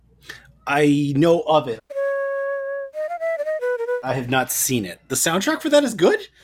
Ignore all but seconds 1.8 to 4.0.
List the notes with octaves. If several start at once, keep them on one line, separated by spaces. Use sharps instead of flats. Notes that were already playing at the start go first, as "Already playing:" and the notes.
D5
C#5
D#5
F5
E5
D5
D#5
B4
A#4
B4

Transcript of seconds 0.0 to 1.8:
I know of it.